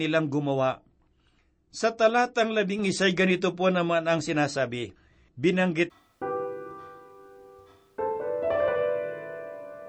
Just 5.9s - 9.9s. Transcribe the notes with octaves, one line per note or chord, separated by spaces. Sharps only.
G4 B4
A4 C5
B4 D5
E5
D5
C5
B4 D5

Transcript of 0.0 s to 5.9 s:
nilang gumawa. Sa talatang labing isay ganito po naman ang sinasabi, Binanggit